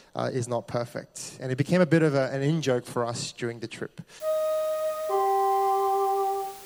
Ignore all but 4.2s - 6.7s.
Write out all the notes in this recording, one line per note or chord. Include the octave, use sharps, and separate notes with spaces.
D#5
G4 C6